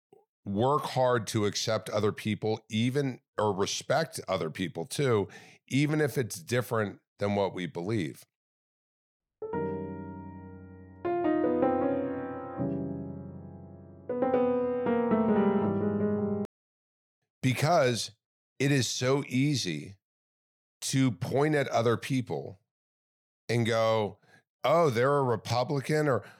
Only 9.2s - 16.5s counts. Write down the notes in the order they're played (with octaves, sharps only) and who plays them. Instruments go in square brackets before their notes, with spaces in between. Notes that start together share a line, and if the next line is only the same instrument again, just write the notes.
[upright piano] A4
F#2 D#3 G3 A#4
F4
D#4
B3
C4
C#4
F#2 C#3 E3 G3 C#4
B3
C4
B3
A#3
A3
G#3
G3
G#2 E3 G3
G#3
G#3
G3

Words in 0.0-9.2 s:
work hard to accept other people, even or respect other people too, even if it's different than what we believe.